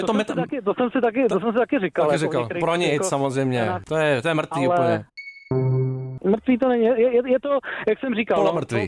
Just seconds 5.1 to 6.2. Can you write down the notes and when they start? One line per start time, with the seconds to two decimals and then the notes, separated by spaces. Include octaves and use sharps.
5.17 C#7
5.51 C3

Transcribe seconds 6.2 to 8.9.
mrtvý to není, je, je, je to, jak jsem říkal, no, Polomrtvý.